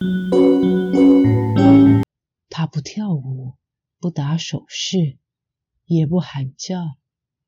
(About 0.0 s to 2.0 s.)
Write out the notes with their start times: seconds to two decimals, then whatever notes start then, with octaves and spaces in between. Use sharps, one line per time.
0.01 F#3
0.32 C#4 F#4 B4
0.63 F#3
0.93 C#4 F#4 B4
1.24 A2
1.56 E3 G3 C#4 G4
1.86 A2